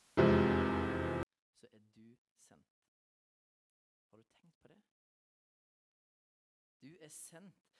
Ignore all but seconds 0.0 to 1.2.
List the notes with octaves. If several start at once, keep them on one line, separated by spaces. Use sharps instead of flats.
F1 E2 C3 F3 G#3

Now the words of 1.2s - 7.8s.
så er du sendt. Har du tenkt på det? Du er sendt.